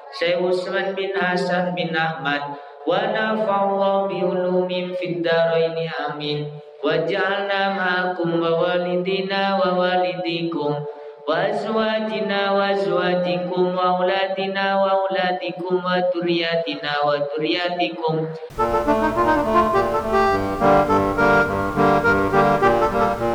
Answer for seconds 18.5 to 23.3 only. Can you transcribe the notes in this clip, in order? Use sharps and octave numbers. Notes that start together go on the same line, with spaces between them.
A#2 A4
A4
A3 D4
D#4
A#2 F4
D#4
D4
A3
F4
A#2 G4
A4
A3
G4
G2
D3 G3 A#3
G2 A4
D3 G3 A#3 A#4
G2
D3 G3 A#3
G2 A#4
D3 G3 A#3 G4
A#2 G4
A4
G3 A#3
A4
A#2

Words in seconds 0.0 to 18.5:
Syekh Usman bin Hasan bin Ahmad. Wa nafa'allahu bi ulumin fid dharaini amin. Wa ja'alna ma'akum wa walidina wa walidikum. wa wa wa auladina wa auladikum wa turiyatina wa turiyatikum